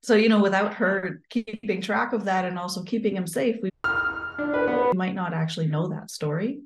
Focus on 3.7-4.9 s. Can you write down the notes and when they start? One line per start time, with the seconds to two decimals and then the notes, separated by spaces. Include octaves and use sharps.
3.84 F6
4.39 D4
4.54 B4
4.67 B3